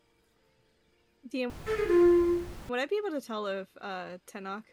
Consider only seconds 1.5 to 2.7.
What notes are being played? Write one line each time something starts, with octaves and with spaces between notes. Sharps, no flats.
A4
G#4
F4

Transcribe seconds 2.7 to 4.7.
would I be able to tell if uh, Tenok